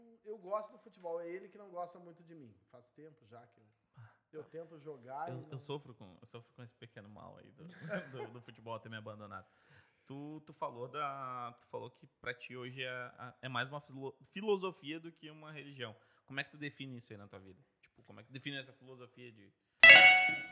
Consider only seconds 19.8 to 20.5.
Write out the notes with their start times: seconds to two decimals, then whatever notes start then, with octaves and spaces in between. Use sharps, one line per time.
19.83 E5
19.90 C#5
19.96 F#5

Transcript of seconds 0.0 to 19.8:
eu gosto do futebol. É ele que não gosta muito de mim. Faz tempo já que eu, eu tento jogar. Eu, não- eu sofro com, eu sofro com esse pequeno mal aí do, do, do futebol ter me abandonado. Tu, tu falou da, tu falou que pra ti hoje é, é mais uma filo- filosofia do que uma religião. Como é que tu define isso aí na tua vida? Tipo, como é que tu define essa filosofia de